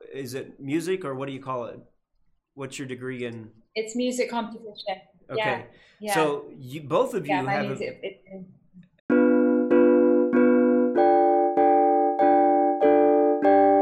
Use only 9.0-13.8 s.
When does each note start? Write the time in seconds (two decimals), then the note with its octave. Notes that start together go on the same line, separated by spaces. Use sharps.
9.10 B3 D4 F4 B4
9.71 B3 D4 F4 B4
10.33 B3 D4 F4 B4
10.95 D4 F4 A4 D5 G5
11.57 D4 F4 A4 D5 G5
12.19 D4 F4 A4 D5 G5
12.81 D4 F4 A4 D5 G5
13.42 D4 G4 D5 G5